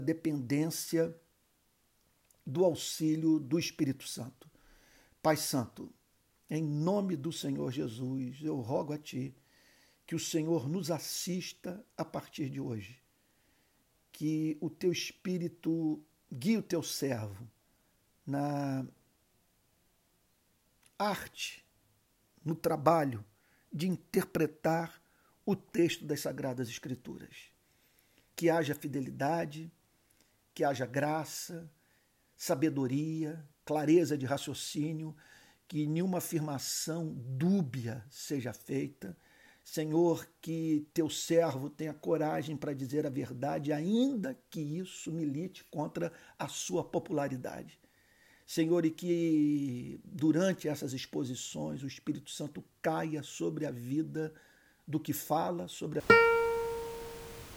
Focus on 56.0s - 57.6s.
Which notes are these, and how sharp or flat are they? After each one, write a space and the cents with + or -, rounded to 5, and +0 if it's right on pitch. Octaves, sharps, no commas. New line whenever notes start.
A#4 -15